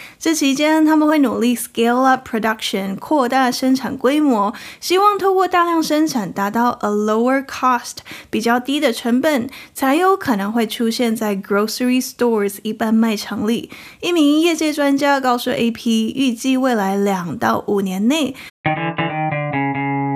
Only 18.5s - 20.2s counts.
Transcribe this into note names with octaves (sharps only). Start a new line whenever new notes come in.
D#3
D3 E3
D3 E3
D#3
D3
C#3
C#3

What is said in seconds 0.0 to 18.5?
这期间，他们会努力 scale up production，扩大生产规模，希望透过大量生产达到 a lower cost，比较低的成本，才有可能会出现在 grocery stores 一般卖场里。一名业界专家告诉 AP，预计未来两到五年内